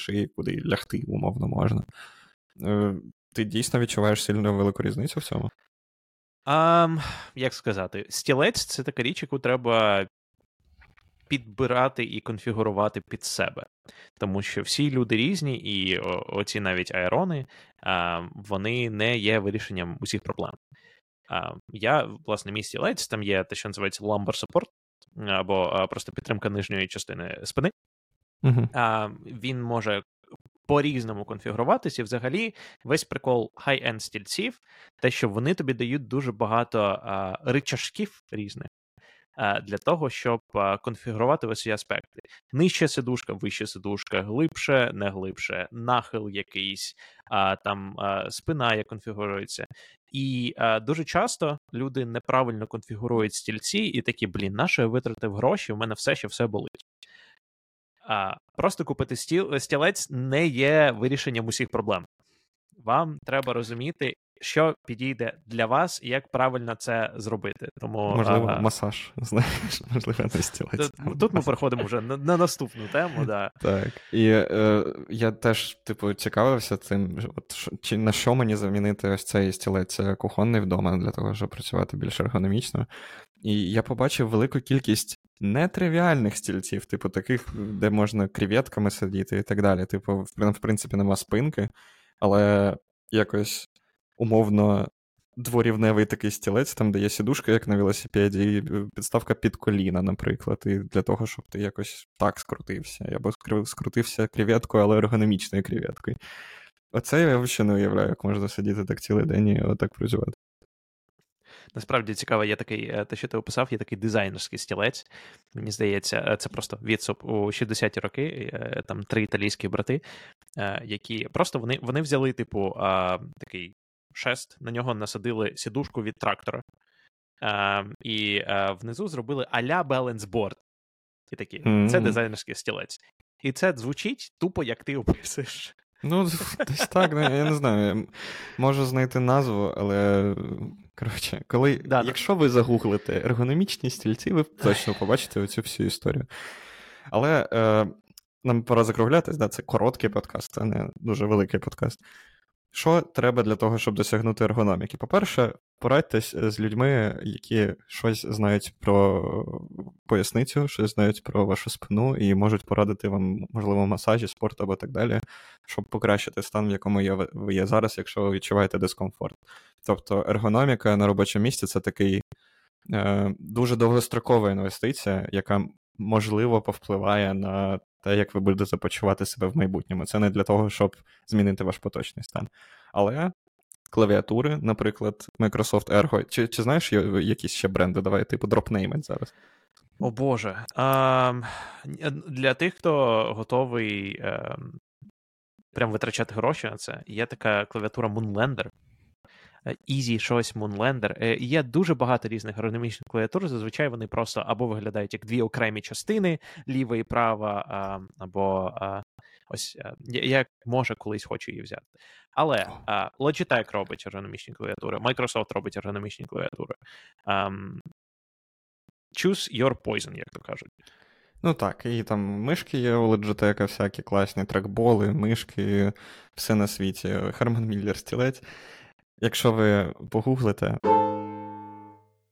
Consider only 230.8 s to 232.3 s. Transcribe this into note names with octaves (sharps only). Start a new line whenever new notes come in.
G#2 A4 C5 A5